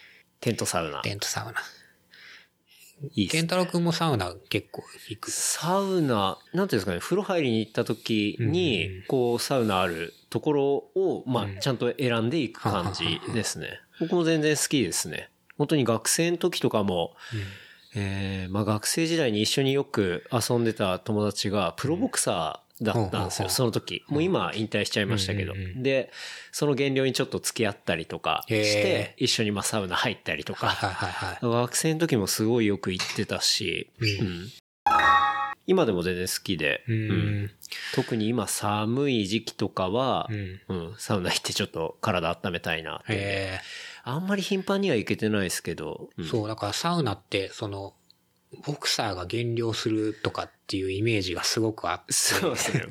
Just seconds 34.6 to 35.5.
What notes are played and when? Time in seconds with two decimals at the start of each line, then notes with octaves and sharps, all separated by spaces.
34.86 G#5
34.91 E6
34.95 D#6
34.99 A#6
35.03 C#6